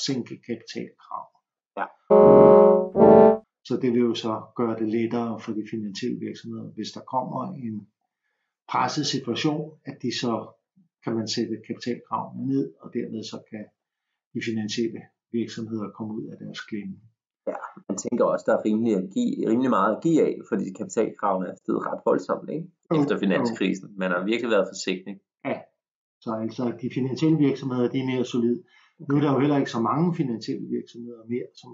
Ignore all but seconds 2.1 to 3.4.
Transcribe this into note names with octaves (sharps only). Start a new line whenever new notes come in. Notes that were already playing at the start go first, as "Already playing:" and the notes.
Already playing: F#3 G#3
D#2 C#3 E3
F#1 E2 B2 F#3 G3 A3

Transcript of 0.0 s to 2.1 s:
sænke kapitalkrav. Ja.